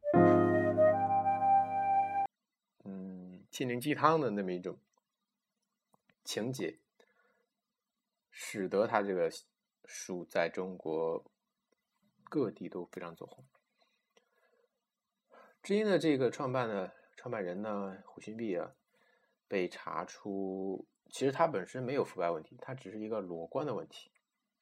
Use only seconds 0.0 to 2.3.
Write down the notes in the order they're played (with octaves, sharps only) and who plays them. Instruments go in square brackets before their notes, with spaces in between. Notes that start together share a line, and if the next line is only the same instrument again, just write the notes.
[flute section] D5
[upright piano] G#2 F3 C4 F4 [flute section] D#5
[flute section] D#5
F5
G5
G5
G5
G5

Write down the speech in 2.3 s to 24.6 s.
嗯心灵鸡汤的那么一种情节，使得他这个书在中国各地都非常走红。知音的这个创办的创办人呢，胡新碧啊，被查出其实他本身没有腐败问题，他只是一个裸官的问题。